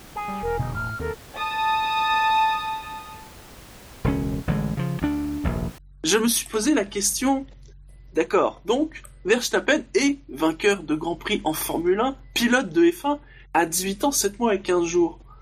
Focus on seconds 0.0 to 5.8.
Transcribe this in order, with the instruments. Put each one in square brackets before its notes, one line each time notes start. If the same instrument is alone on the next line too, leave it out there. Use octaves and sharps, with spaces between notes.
[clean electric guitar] G#4
[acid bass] G3
[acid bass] E1 [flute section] A#4
[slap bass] B2 D3 F#3 [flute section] D#4
[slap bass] A2 [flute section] F6
[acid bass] D#2 [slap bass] C4 [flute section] A4 A#4
[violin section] A5 D#6
[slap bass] E1 C#2 C#4
A1 D3 F3 G#3
C#3 F3
D2 D4
F1 A#1 D#2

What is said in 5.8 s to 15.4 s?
je me suis posé la question, d'accord, donc, Verstappen est vainqueur de Grand Prix en Formule 1, pilote de F1, à 18 ans, 7 mois et 15 jours.